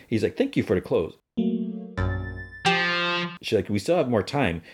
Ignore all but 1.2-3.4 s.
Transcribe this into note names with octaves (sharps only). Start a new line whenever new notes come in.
F#3 A3 A#3
A#1 F#2 A6
F3 G4 D6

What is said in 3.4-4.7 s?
She's like, We still have more time.